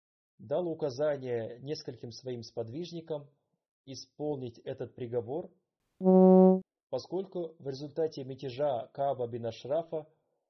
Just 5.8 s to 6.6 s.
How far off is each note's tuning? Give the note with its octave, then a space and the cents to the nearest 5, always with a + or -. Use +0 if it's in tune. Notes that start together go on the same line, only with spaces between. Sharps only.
F#3 +15